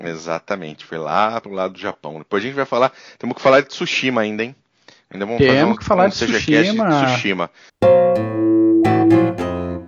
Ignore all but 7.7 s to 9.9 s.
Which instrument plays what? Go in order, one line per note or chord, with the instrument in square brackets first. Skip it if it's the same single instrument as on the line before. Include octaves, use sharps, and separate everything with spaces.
[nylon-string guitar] B2 F#3 C5 F5
A2
A2 D3 E3 F#4 D5 E5
A#2 F3 F#3
F2 E4 G4 D#5